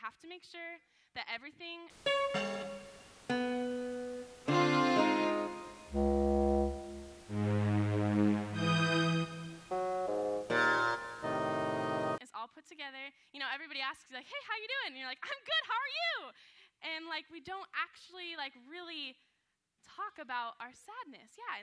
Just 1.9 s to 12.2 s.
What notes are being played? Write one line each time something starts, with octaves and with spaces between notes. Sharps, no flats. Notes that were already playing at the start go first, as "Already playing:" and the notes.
C#5
G3
B3
D3 C4 F4
G#3 D#4
C#2
G#2
E3 D#6 G6
F#3
G#2
D#2 A#2
A2 C3 D#3 D#4 D#5